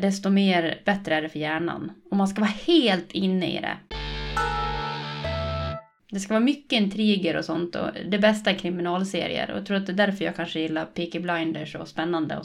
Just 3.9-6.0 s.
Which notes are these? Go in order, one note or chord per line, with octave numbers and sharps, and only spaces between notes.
G1 D2 A4
G#4 A#4 A5 A#5 E6 F#6
E2 E5